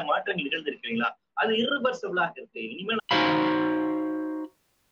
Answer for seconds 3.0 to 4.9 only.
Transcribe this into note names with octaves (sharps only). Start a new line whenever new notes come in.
D#4 F#4 C5 C#5 F5 B5